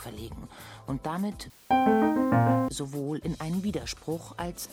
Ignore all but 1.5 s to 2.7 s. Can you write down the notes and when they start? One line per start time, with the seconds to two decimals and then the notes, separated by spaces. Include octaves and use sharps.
1.70 C4 G5
1.86 A3
2.02 D#4
2.16 C4
2.32 A#2
2.46 C4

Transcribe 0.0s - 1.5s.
verlegen und damit